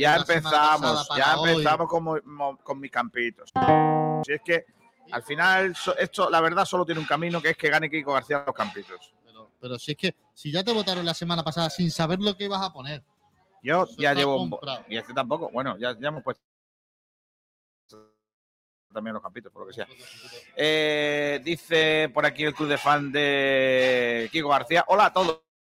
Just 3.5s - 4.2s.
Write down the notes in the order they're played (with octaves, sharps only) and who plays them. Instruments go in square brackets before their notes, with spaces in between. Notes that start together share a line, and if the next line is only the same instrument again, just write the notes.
[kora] C4
B3
D#3